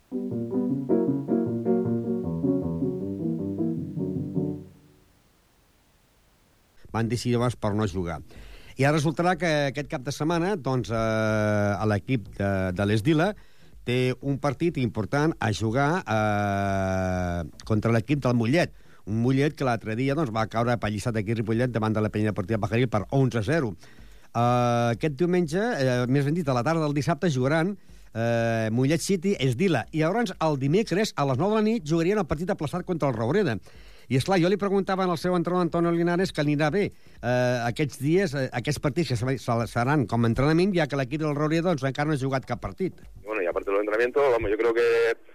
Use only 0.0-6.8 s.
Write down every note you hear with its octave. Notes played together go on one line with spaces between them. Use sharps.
G3 B3
A#2
G3 B3
C#3
F#3 A#3 E4 A#4
C#3
F#3 A#3 E4 A#4
A#2
F#3 A#3
A#2
F#3 A#3
E2
C#3 F#3 C#4
E2
C#3 F#3 C#4
G2
E3 A#3 E4
G2
E3 A#3 E4
G1
F#2 D3
G1
F#2 D3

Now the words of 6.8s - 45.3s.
van decidir llavors per no jugar. I ara resultarà que aquest cap de setmana doncs, eh, l'equip de, de l'Esdila té un partit important a jugar eh, contra l'equip del Mollet. Un Mollet que l'altre dia doncs, va caure pallissat aquí a Ripollet davant de la penya deportiva Pajaril per 11-0. Uh, aquest diumenge, uh, més ben dit, a la tarda del dissabte, jugaran uh, Mollet City, Esdila. I llavors, el dimecres, a les 9 de la nit, jugarien el partit aplaçat contra el Raureda. I, és clar, jo li preguntava al seu entrenador Antonio Linares que anirà bé eh, aquests dies, eh, aquests partits que seran com a entrenament, ja que l'equip del Raureda doncs, encara no ha jugat cap partit. Bueno, y aparte de los entrenamientos, vamos, yo creo que